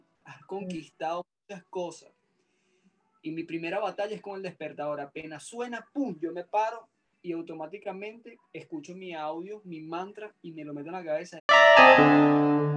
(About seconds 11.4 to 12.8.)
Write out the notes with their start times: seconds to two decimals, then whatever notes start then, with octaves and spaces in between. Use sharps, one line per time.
11.49 D5 E5 A#5
11.77 C4 D#5 G#5 A5
11.98 D3